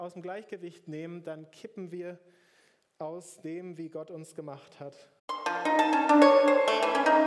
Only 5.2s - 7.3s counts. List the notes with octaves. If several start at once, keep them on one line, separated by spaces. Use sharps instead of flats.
C6
F3
D#4
A5
C#4
D4
C#5
C5
A3
E3
C#4
D#4